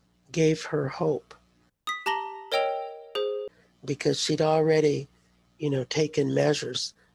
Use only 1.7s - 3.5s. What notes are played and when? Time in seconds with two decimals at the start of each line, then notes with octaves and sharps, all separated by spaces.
1.87 D#6 B6
2.06 G4 A5 A#5 A#6 F#7 G7
2.52 A#4 C#5 D#5 G5 E6 F7
3.15 G#4 C5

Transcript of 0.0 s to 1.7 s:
gave her hope